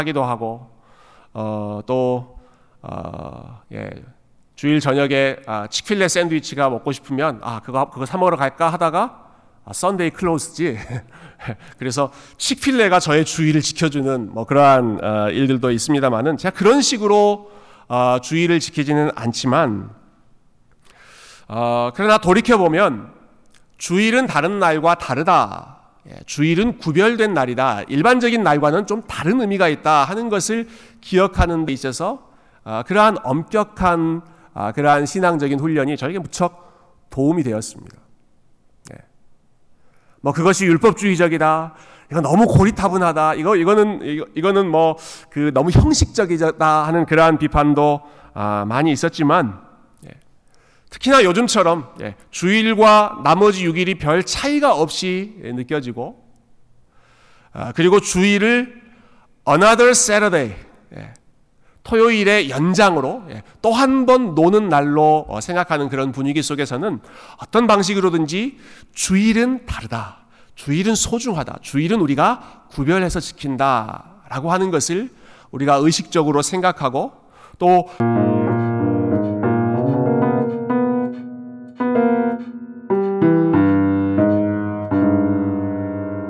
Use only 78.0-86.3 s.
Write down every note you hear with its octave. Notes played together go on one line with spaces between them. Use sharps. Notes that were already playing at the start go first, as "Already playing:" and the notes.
Already playing: A#2
G#2
A#2
G2
G#2
A#2
B2
C#3
B2
A#3
B3
A#3
B3
B3
A#3
G3
E3
G2
G#2
G2
G#2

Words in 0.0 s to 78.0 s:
하기도 하고 또 예, 주일 저녁에 아, Chick-fil-A 샌드위치가 먹고 싶으면 아 그거 그거 사 먹으러 갈까 하다가 아, Sunday close지. 그래서 식필레가 저의 주의를 지켜주는 뭐 그러한 어, 일들도 있습니다만은 제가 그런 식으로 어, 주의를 지키지는 않지만 어, 그러나 돌이켜 보면 주일은 다른 날과 다르다. 예, 주일은 구별된 날이다. 일반적인 날과는 좀 다른 의미가 있다 하는 것을 기억하는 데 있어서 어, 그러한 엄격한 아, 그러한 신앙적인 훈련이 저에게 무척 도움이 되었습니다. 뭐 그것이 율법주의적이다. 이거 너무 고리타분하다. 이거 이거는 이거, 이거는 뭐그 너무 형식적이다 하는 그러한 비판도 아, 많이 있었지만 예. 특히나 요즘처럼 예, 주일과 나머지 6일이 별 차이가 없이 느껴지고 아, 그리고 주일을 another Saturday 예, 토요일의 연장으로 예, 또한 번 노는 날로 어, 생각하는 그런 분위기 속에서는 어떤 방식으로든지 주일은 다르다. 주일은 소중하다. 주일은 우리가 구별해서 지킨다 라고 하는 것을 우리가 의식적으로 생각하고 또